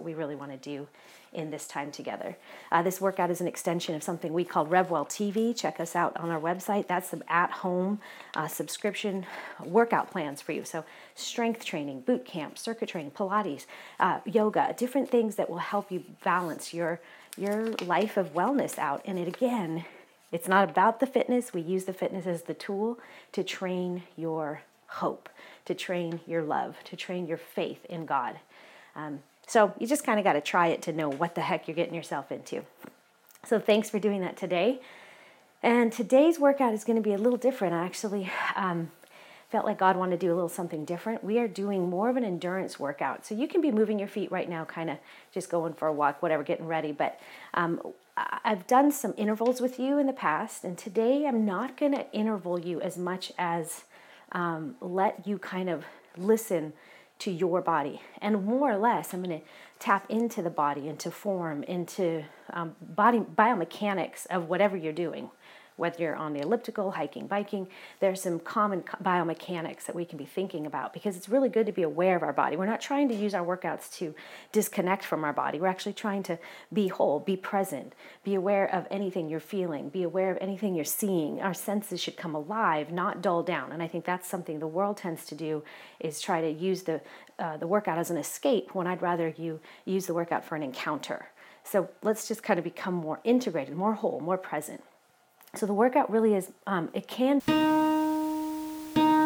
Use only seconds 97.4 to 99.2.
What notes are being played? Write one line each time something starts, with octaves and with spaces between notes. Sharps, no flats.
D#4
D#4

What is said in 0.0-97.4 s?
we really want to do in this time together. Uh, this workout is an extension of something we call RevWell TV. Check us out on our website. That's the at home uh, subscription workout plans for you. So, strength training, boot camp, circuit training, Pilates, uh, yoga, different things that will help you balance your, your life of wellness out. And it again, it's not about the fitness. We use the fitness as the tool to train your hope, to train your love, to train your faith in God. Um, so you just kind of got to try it to know what the heck you're getting yourself into. So thanks for doing that today. And today's workout is going to be a little different. I actually um, felt like God wanted to do a little something different. We are doing more of an endurance workout. So you can be moving your feet right now, kind of just going for a walk, whatever, getting ready. But um, I've done some intervals with you in the past, and today I'm not going to interval you as much as um, let you kind of listen to your body. And more or less, I'm going to tap into the body, into form, into um, body biomechanics of whatever you're doing whether you're on the elliptical, hiking, biking, there's some common biomechanics that we can be thinking about because it's really good to be aware of our body. We're not trying to use our workouts to disconnect from our body. We're actually trying to be whole, be present, be aware of anything you're feeling, be aware of anything you're seeing. Our senses should come alive, not dull down. And I think that's something the world tends to do is try to use the uh, the workout as an escape when I'd rather you use the workout for an encounter. So let's just kind of become more integrated, more whole, more present. So the workout really is, um, it can